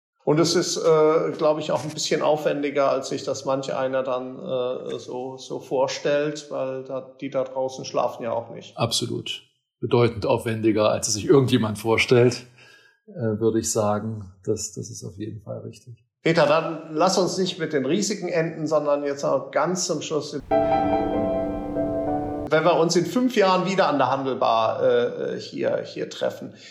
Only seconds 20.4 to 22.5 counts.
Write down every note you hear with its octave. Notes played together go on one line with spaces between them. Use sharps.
D3 E5 G5
E5 G5
G2
E5 G5
G2 C5 E5
G2
D3 C5 E5
D3 D5 F#5